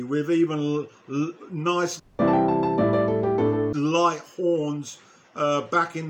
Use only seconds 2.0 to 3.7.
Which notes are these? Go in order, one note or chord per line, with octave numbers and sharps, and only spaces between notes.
C3 E3 G3 C4 E4 D5
A5
G5
A5
A5
A2 G3 E4 D5
D5
A4
G4
A2 A3 D4 A4
A4